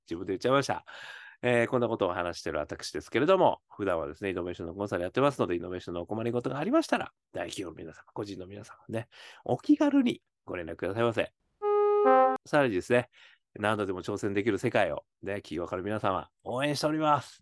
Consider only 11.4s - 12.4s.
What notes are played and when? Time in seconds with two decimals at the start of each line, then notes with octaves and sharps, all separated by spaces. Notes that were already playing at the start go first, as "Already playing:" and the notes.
11.63 G#4
12.05 C4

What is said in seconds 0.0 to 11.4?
自分で言っちゃいました。えー、こんなことを話してる私ですけれども、普段はですね、イノベーションのコンサルやってますので、イノベーションのお困りごとがありましたら、大企業の皆様、個人の皆様ね、お気軽にご連絡くださいませ。